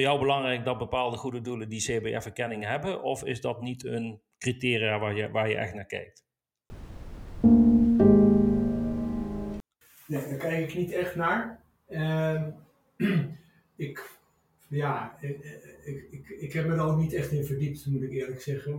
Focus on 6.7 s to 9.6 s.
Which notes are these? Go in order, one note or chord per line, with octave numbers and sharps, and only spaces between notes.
D2 A#3
G#1 G#3 G4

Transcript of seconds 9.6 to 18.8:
Nee, daar kijk ik niet echt naar. Ehm, ik, ja, ik, ik, ik, ik, heb me er ook niet echt in verdiept, moet ik eerlijk zeggen.